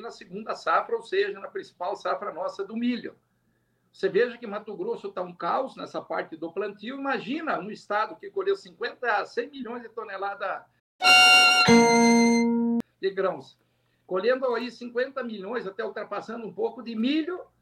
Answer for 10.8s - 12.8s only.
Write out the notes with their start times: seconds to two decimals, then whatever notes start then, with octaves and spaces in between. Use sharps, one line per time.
11.02 F#5 F6
11.68 A#3 C7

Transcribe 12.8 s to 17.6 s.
de grãos. Colhendo aí 50 milhões, até ultrapassando um pouco de milho,